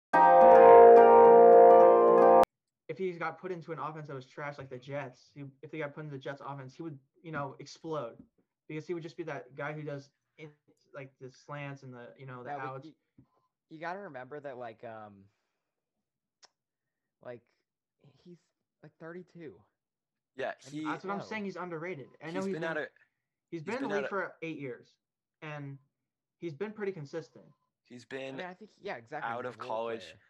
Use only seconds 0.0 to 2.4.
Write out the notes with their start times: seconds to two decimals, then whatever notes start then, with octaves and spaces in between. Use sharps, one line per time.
0.13 F3 D#4 G4
0.41 A#2
0.51 F4 G#4 A#4
0.69 A#2
0.96 F3 G4 A#4
1.25 F3
1.52 A#2
1.70 D5
1.80 A#2 G#4 C5
2.08 F3
2.18 D#4 G4 G#4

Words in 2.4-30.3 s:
if he got put into an offense that was trash like the Jets, he, if they got put into the Jets offense, he would you know explode because he would just be that guy who does in, like the slants and the you know the Yeah, but outs. you, you got to remember that like um like he's like 32. Yeah, he That's what I'm saying. He's underrated. I know he's he's been at a he's been been in the league a- for eight years, and he's been pretty consistent. he's I been mean, I think yeah, exactly. out of college player.